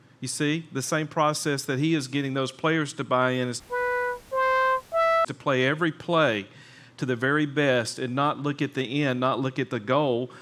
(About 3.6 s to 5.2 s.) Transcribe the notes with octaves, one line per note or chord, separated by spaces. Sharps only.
B4
C5
E5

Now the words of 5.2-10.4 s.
to play every play to the very best and not look at the end, not look at the goal,